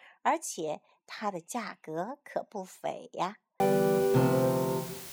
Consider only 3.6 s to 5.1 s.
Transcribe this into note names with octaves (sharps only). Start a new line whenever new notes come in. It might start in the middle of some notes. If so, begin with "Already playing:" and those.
Already playing: E2 D3 G3 G4 B4
D2 C3 F3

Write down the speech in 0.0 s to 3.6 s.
而且它的价格可不菲呀。